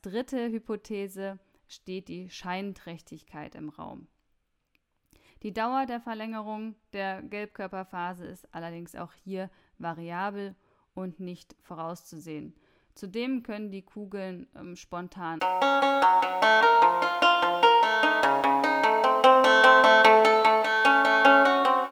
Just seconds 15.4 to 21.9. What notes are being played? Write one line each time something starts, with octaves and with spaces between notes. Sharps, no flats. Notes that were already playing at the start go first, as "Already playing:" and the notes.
F#3
C#4
C#4
F#3
F#3
A3
A#4
F3
F4
F4
F3
A#4
A3
D#4
C#3
C#3
D#4
A3
C4
C4
A3
C4
A3
A3
A4
A3
A3
C#4
A3
C#4
F#4
C4